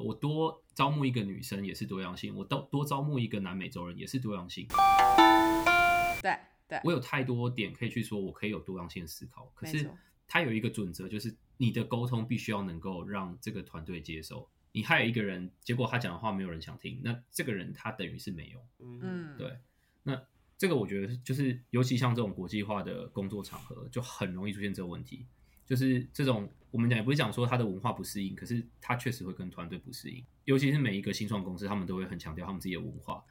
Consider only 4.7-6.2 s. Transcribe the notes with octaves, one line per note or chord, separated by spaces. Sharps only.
G5 D6
B2 G5
E4 A4
F4 D7